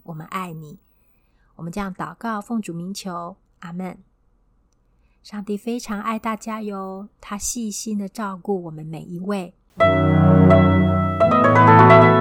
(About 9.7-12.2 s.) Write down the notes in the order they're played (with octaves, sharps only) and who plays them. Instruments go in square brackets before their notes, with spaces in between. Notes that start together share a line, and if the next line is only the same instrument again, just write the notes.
[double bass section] F#2 D#3 F#3 [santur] E5
[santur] E5
[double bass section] A2 E3 B3 [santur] E5
[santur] D#5
C#5
B4
A4
F#4
E5
E5